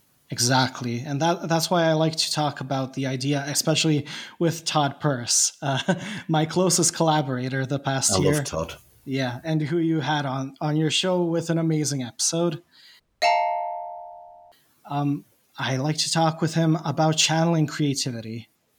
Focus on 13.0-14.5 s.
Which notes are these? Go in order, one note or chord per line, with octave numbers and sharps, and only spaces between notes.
D#5 F5 F#5 A5 A#5